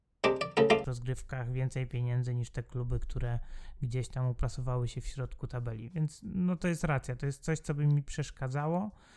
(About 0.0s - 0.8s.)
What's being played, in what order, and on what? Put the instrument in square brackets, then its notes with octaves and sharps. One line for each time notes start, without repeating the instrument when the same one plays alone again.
[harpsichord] C3 G#3 D4 D6
D5
D2 C#3 A4
C#2 A3 F4 F5 D6